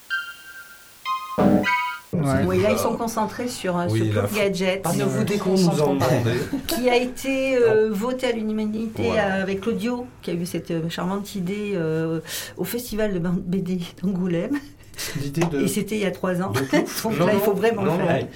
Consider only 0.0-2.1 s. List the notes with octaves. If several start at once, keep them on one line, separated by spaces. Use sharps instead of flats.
F6 G6
C6 D#6
B1 G#2 D3 G3
B5 D#6 F6 G6 C#7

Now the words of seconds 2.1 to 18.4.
Ouais. Oui, là, ils sont concentrés sur un Oui, ce gadget ne vous nous en déconcentrons pas. qui a été euh, voté à l'unanimité Voilà. euh, avec Claudio, qui a eu cette euh, charmante idée euh, au festival de BD d'Angoulême. L'idée de. Et c'était il y a trois ans. Donc là, il faut vraiment non, le faire.